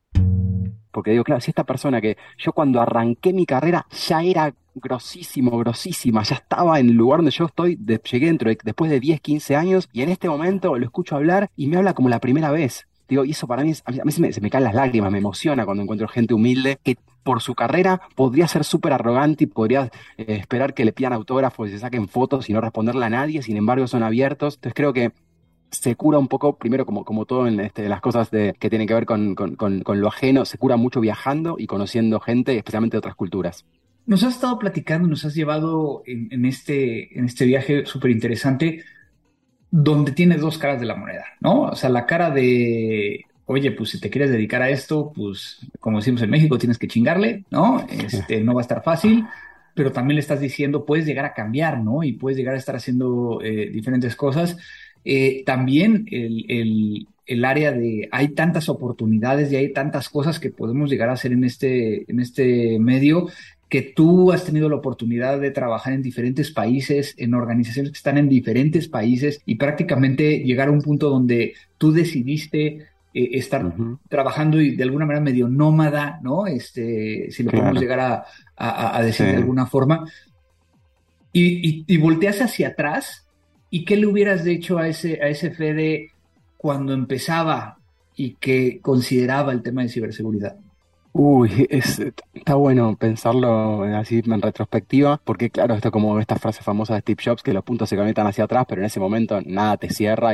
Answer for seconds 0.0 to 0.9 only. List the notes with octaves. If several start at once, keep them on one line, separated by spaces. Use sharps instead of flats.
F#2 A2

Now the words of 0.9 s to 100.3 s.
Porque digo, claro, si esta persona que yo cuando arranqué mi carrera ya era grosísimo, grosísima, ya estaba en el lugar donde yo estoy, llegué dentro después de 10, 15 años y en este momento lo escucho hablar y me habla como la primera vez. Digo, y eso para mí, a mí, se, me, se, me, caen las lágrimas, me emociona cuando encuentro gente humilde que por su carrera podría ser súper arrogante y podría eh, esperar que le pidan autógrafos y se saquen fotos y no responderle a nadie, sin embargo son abiertos. Entonces creo que se cura un poco, primero como, como todo en este, las cosas de, que tienen que ver con, con, con, lo ajeno, se cura mucho viajando y conociendo gente, especialmente de otras culturas. Nos has estado platicando, nos has llevado en, este, en este viaje súper interesante, donde tienes dos caras de la moneda, ¿no? O sea, la cara de, oye, pues si te quieres dedicar a esto, pues como decimos en México, tienes que chingarle, ¿no? Este, no va a estar fácil, pero también le estás diciendo, puedes llegar a cambiar, ¿no? Y puedes llegar a estar haciendo eh, diferentes cosas. Eh, también el, el, el área de hay tantas oportunidades y hay tantas cosas que podemos llegar a hacer en este, en este medio que tú has tenido la oportunidad de trabajar en diferentes países, en organizaciones que están en diferentes países y prácticamente llegar a un punto donde tú decidiste eh, estar trabajando y de alguna manera medio nómada, ¿no? Este, si lo podemos llegar a, decir de alguna forma. Y, y, volteas hacia atrás y qué le hubieras dicho a ese, a ese Fede cuando empezaba y que consideraba el tema de ciberseguridad. Uy, es, está bueno pensarlo así en retrospectiva, porque claro, esto como esta frase famosa de Steve Jobs, que los puntos se conectan hacia atrás, pero en ese momento nada te cierra